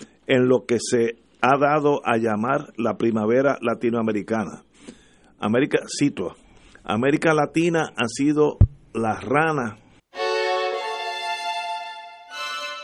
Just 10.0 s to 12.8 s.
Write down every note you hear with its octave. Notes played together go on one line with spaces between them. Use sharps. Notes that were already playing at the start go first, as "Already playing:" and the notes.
F#4 A4 C#5
F5 A5
D5 C6 E6 F#6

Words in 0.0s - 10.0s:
en lo que se ha dado a llamar la primavera latinoamericana. América, cito, América Latina ha sido la rana